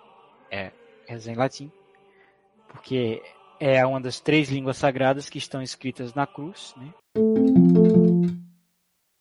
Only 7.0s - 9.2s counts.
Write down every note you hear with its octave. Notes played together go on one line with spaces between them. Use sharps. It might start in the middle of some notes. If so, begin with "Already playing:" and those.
A3
C4
F3
A3
F3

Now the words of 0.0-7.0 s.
é, rezar em latim, porque é uma das três línguas sagradas que estão escritas na cruz, né?